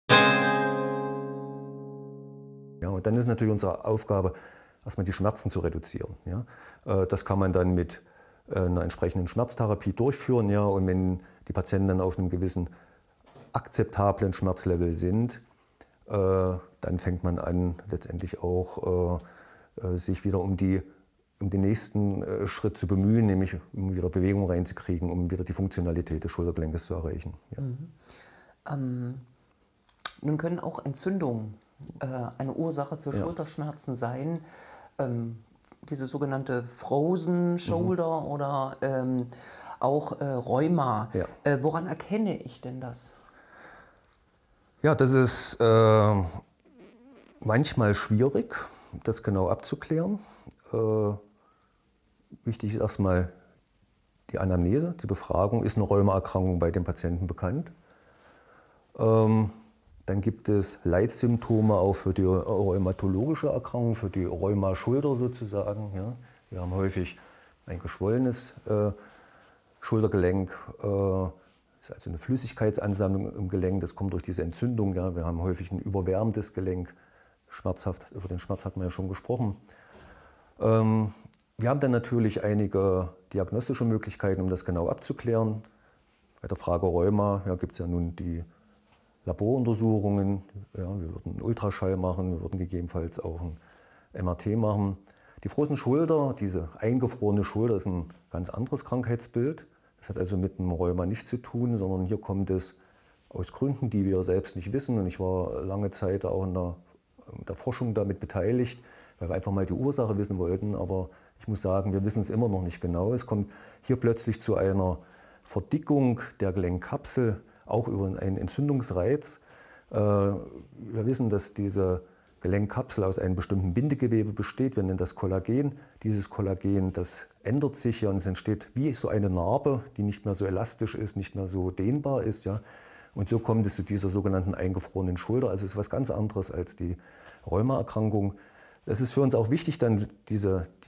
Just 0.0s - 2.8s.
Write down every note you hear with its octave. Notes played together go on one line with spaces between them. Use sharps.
C#3 G#3 C4 G#4 C5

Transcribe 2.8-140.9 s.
Ja. Und dann ist natürlich unsere Aufgabe, erstmal die Schmerzen zu reduzieren. Ja. Äh, das kann man dann mit äh, einer entsprechenden Schmerztherapie durchführen. Ja. Und wenn die Patienten dann auf einem gewissen akzeptablen Schmerzlevel sind, äh, dann fängt man an, letztendlich auch sich wieder um die um den nächsten Schritt zu bemühen, nämlich um wieder Bewegung reinzukriegen, um wieder die Funktionalität des Schultergelenkes zu erreichen. Ja. Mhm. Ähm, nun können auch Entzündungen äh, eine Ursache für ja. Schulterschmerzen sein. Ähm, diese sogenannte Frozen Shoulder mhm. oder ähm, auch äh, Rheuma. Ja. Äh, woran erkenne ich denn das? Ja, das ist äh, manchmal schwierig, das genau abzuklären. Äh, wichtig ist erstmal die Anamnese, die Befragung. Ist eine Rheumaerkrankung bei dem Patienten bekannt? Ähm, dann gibt es Leitsymptome auch für die rheumatologische Erkrankung, für die Rheumaschulter sozusagen. Ja. Wir haben häufig ein geschwollenes äh, Schultergelenk, äh, ist also eine Flüssigkeitsansammlung im Gelenk, das kommt durch diese Entzündung. Ja. Wir haben häufig ein überwärmendes Gelenk, schmerzhaft, über den Schmerz hat man ja schon gesprochen. Ähm, wir haben dann natürlich einige diagnostische Möglichkeiten, um das genau abzuklären. Bei der Frage Rheuma ja, gibt es ja nun die Laboruntersuchungen. Ja, wir würden einen Ultraschall machen, wir würden gegebenenfalls auch ein MRT machen. Die frozen Schulter, diese eingefrorene Schulter, ist ein ganz anderes Krankheitsbild. Das hat also mit dem Rheuma nichts zu tun, sondern hier kommt es aus Gründen, die wir selbst nicht wissen. Und ich war lange Zeit auch in der, in der Forschung damit beteiligt, weil wir einfach mal die Ursache wissen wollten. Aber ich muss sagen, wir wissen es immer noch nicht genau. Es kommt hier plötzlich zu einer Verdickung der Gelenkkapsel auch über einen Entzündungsreiz. Äh, wir wissen, dass diese Gelenkkapsel aus einem bestimmten Bindegewebe besteht. Wir nennen das Kollagen. Dieses Kollagen, das ändert sich ja und es entsteht wie so eine Narbe, die nicht mehr so elastisch ist, nicht mehr so dehnbar ist. Ja. Und so kommt es zu dieser sogenannten eingefrorenen Schulter. Also es ist was ganz anderes als die Rheumaerkrankung. Es ist für uns auch wichtig, dann diese